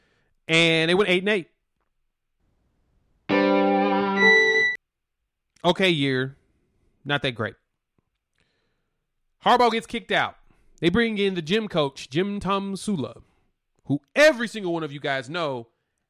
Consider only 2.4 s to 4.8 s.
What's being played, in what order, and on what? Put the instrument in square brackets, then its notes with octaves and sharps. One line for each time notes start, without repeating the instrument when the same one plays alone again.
[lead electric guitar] G3 [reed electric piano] D4 B4 C5
[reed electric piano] G4 A4 [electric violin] B6